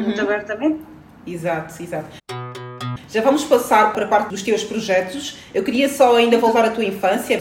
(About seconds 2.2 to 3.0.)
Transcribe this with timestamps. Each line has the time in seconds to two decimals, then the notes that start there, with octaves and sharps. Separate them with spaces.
2.29 B2
2.55 B2
2.81 B2